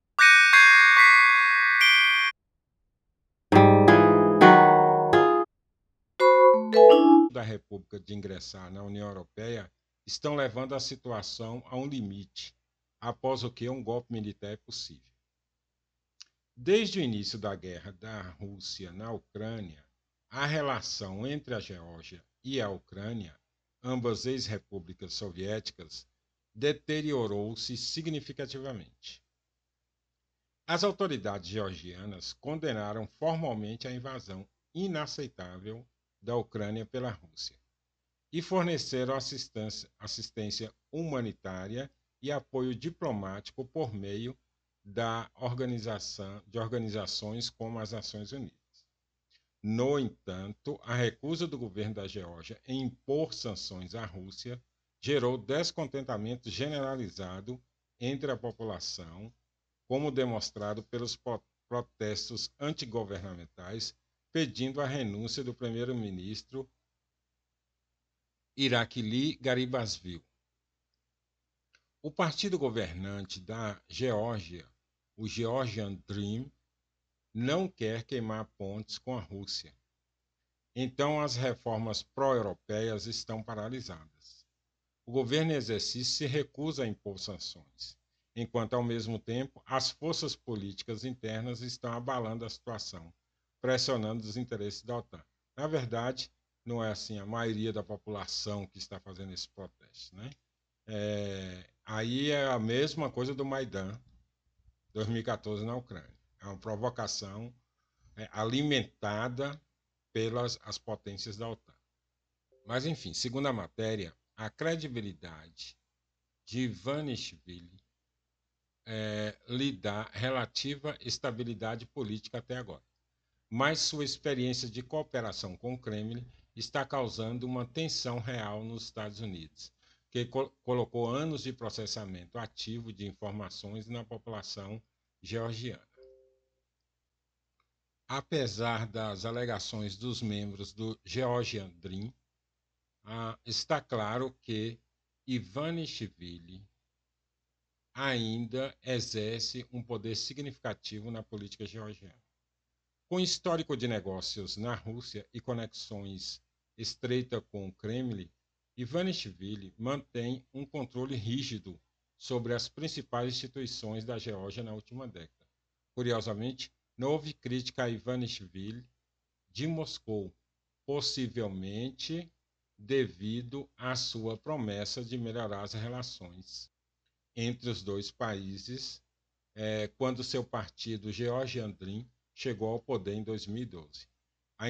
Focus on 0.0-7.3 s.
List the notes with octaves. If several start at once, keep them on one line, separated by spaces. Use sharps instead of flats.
D6 F#6 G6 A#6 C#7 D#7
C#6 G6 G#6 C7 D#7
C#6 B6 C7
C7 D7 G7
G#2 G3
E3 F4 G#4
D#3 F#3 F#4 B4
F4 G#4
F#4 C5 B5 C#6
A3
A4 B4 E5 G#5
C#4 D4 E4 G#5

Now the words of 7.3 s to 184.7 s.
da República de ingressar na União Europeia estão levando a situação a um limite, após o que um golpe militar é possível. Desde o início da guerra da Rússia na Ucrânia, a relação entre a Geórgia e a Ucrânia, ambas ex-repúblicas soviéticas, deteriorou-se significativamente. As autoridades georgianas condenaram formalmente a invasão inaceitável da Ucrânia pela Rússia e forneceram assistência, assistência humanitária e apoio diplomático por meio da organização, de organizações como as Nações Unidas. No entanto, a recusa do governo da Geórgia em impor sanções à Rússia gerou descontentamento generalizado entre a população, como demonstrado pelos protestos antigovernamentais pedindo a renúncia do primeiro-ministro Irakli Garibasvili. O partido governante da Geórgia, o Georgian Dream, não quer queimar pontes com a Rússia. Então as reformas pró-europeias estão paralisadas. O governo em exercício se recusa a impor sanções, enquanto ao mesmo tempo as forças políticas internas estão abalando a situação, pressionando os interesses da OTAN. Na verdade, não é assim a maioria da população que está fazendo esse protesto, né? É, aí é a mesma coisa do Maidan 2014 na Ucrânia. É uma provocação é, alimentada pelas as potências da OTAN. Mas, enfim, segundo a matéria, a credibilidade de Ivanishvili é, lhe dá relativa estabilidade política até agora. Mas sua experiência de cooperação com o Kremlin está causando uma tensão real nos Estados Unidos, que col colocou anos de processamento ativo de informações na população georgiana. Apesar das alegações dos membros do Georgian Dream, ah, está claro que Ivanishvili ainda exerce um poder significativo na política georgiana. Com histórico de negócios na Rússia e conexões estreita com o Kremlin, Ivanishvili mantém um controle rígido sobre as principais instituições da Geórgia na última década. Curiosamente, não houve crítica a Ivanishvili de Moscou, possivelmente devido à sua promessa de melhorar as relações entre os dois países é, quando seu partido Georgian Dream chegou ao poder em 2012. A